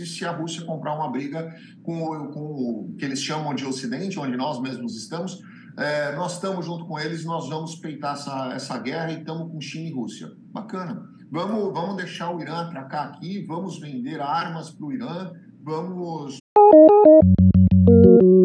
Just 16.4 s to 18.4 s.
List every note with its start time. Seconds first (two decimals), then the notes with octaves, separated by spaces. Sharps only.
16.56 G#4
16.72 D#4
16.89 G#4
17.05 D#4
17.22 F#2
17.38 F#2
17.54 F#2
17.71 F#2
17.87 A#3
18.04 F#3
18.20 F#3